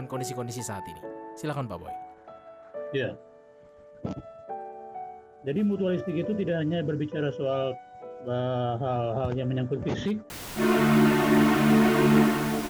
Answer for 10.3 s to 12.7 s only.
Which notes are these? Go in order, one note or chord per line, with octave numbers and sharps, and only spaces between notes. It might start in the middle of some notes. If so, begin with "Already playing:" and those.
D3 A3 D#4 F4 F#4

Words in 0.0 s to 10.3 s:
kondisi-kondisi saat ini. Silakan Pak Boy. Ya. Jadi mutualistik itu tidak hanya berbicara soal uh, hal-hal yang menyangkut fisik,